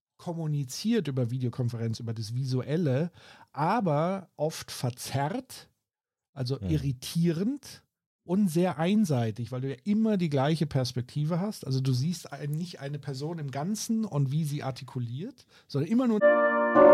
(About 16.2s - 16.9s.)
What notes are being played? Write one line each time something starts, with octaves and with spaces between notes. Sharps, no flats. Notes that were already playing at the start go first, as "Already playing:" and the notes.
Already playing: A#3 D4 F4 D5
F#3 D4 F4